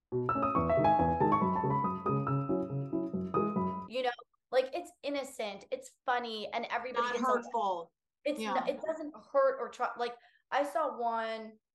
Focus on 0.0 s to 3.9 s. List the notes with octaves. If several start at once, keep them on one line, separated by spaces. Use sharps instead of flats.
B2
E6
A3 C#4
D#6
E2 C#6
E5
D#3 G#3 D#4
G#5
E2 G#5
D#3 G#3 D#4 A5
C#6
F#2 B5
A5
C#3 G#3
B5
F#2 D#6
C#3 G#3 D#6
C#3 E6
F#3 C#4 E4
C#3
F#3 C#4 E4
F#2
E3 G#3 D#6
F#2 B5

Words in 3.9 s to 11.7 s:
You know, like it's innocent, it's funny, and everybody not gets hurtful. it's Yeah. not, it doesn't hurt or try like I saw one